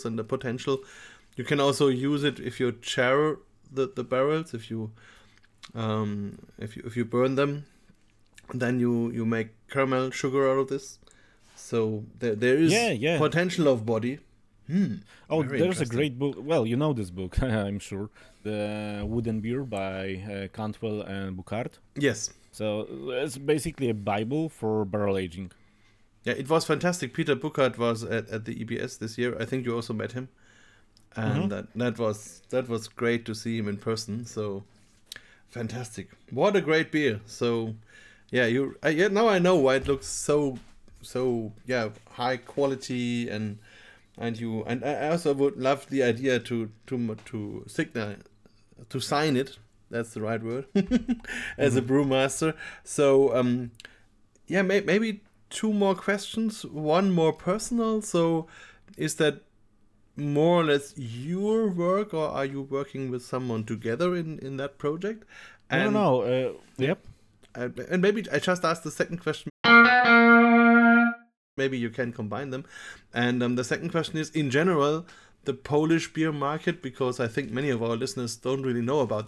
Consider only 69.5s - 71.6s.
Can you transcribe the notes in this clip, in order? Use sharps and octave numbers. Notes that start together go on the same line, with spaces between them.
A#3
B3
A#3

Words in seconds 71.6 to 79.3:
Maybe you can combine them. And um, the second question is, in general, the Polish beer market, because I think many of our listeners don't really know about